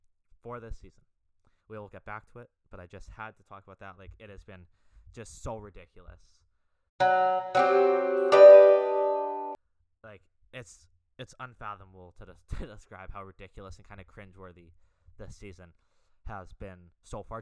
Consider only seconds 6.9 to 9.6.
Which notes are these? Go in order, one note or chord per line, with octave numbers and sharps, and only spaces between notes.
F#3
F#3 C4 G4
D4 G4 B4 D#5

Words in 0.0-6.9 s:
For this season. We will get back to it, but I just had to talk about that. Like, it has been just so ridiculous.